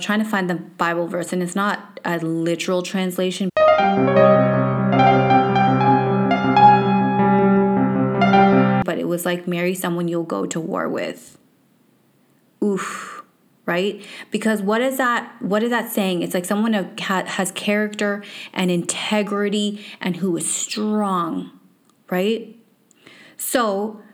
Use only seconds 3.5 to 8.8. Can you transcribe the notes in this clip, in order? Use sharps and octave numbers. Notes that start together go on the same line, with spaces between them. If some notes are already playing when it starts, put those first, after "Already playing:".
D#5
F5
G3 G5
C3
C#5
G3 D#5
C3
C3
G3
C3 F5
G5
C3 F5
C3 G5
G3
G5
C3
G#5
C3
G3
C3
F5
C3
G#5
G3
G3
C3
G3
G3
G3
C3
C3
G3
F5
G3 G5
C3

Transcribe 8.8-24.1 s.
but it was like marry someone you'll go to war with. Oof right? Because what is that what is that saying? It's like someone who has character and integrity and who is strong right? So